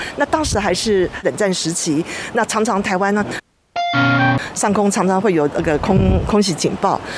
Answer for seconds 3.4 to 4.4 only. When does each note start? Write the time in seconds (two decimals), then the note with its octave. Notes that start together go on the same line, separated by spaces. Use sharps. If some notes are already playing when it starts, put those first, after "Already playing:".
3.77 F5
3.93 B2 C#4 F5
4.19 G5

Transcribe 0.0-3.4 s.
那当时还是冷战时期，那常常台湾呢